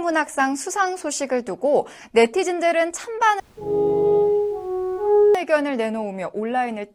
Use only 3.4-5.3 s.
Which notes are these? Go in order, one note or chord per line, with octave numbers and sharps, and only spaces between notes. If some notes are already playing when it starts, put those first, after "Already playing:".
F#1 F#2 E3 G#4
F#4
G#4